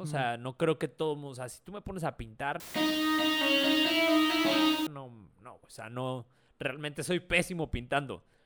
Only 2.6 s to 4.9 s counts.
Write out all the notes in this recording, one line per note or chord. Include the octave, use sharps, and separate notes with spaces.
D#4
D#4
C#4
D#4
E4
D#4
E4
C#4
D#4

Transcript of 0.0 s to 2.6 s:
O sea, no creo que todo mundo, o sea, si tú me pones a pintar,